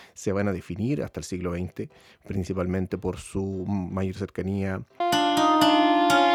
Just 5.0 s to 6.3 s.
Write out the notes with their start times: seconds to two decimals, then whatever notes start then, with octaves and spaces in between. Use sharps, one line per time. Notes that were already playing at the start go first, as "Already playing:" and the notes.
Already playing: F4
5.12 D4
5.37 D#4
5.61 D4 F4
6.10 C#4